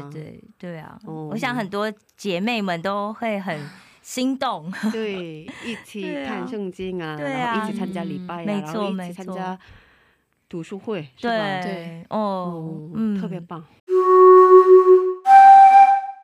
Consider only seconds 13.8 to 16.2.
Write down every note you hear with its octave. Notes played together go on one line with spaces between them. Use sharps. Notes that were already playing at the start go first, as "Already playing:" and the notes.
F#4
G5